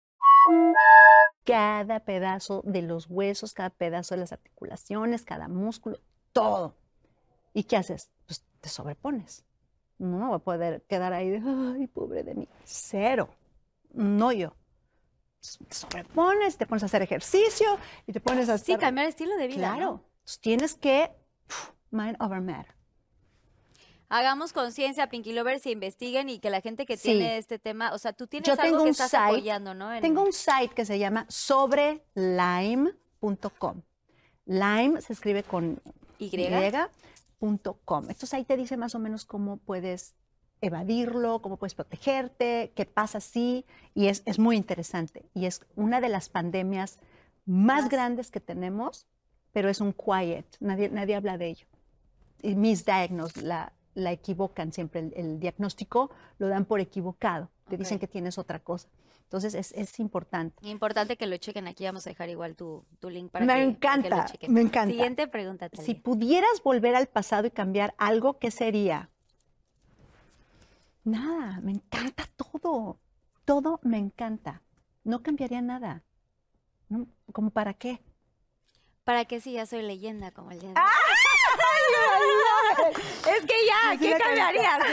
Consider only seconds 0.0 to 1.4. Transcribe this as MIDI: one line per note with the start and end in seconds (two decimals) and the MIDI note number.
0.21 0.45 83
0.21 0.45 85
0.47 0.74 64
0.47 0.74 77
0.74 1.21 75
0.74 1.21 81
0.74 1.21 83
0.74 1.21 92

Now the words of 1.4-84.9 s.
cada pedazo de los huesos, cada pedazo de las articulaciones, cada músculo, todo. ¿Y qué haces? Pues te sobrepones. No va a poder quedar ahí de, ay, pobre de mí. Cero. No yo. Te sobrepones, te pones a hacer ejercicio y te pones a Sí, hacer... cambiar estilo de vida. Claro. ¿no? Entonces, tienes que mind over matter. Hagamos conciencia, Pinky Lovers, y investiguen y que la gente que Sí. tiene este tema, o sea, tú tienes Yo algo tengo que un estás site, apoyando, ¿no? En- Tengo un site que se llama sobrelime.com. Lime se escribe con Y. y.com. Entonces ahí te dice más o menos cómo puedes evadirlo, cómo puedes protegerte, qué pasa si, y es, es muy interesante. Y es una de las pandemias más Más. grandes que tenemos, pero es un quiet, nadie, nadie habla de ello. Y misdiagnose, la, la equivocan siempre, el, el diagnóstico lo dan por equivocado, te dicen que tienes otra cosa. Entonces es, es importante. Importante que lo chequen. Aquí vamos a dejar igual tu, tu link para Me que, para que encanta, lo chequen. me encanta. Siguiente pregunta, Talia. Si pudieras volver al pasado y cambiar algo, ¿qué sería? Nada, me encanta todo. Todo me encanta. No cambiaría nada. No, ¿Cómo para qué? ¿Para qué si ya soy leyenda como el día de ¡Ah! Es que ya, Sí, ¿qué cambiarías?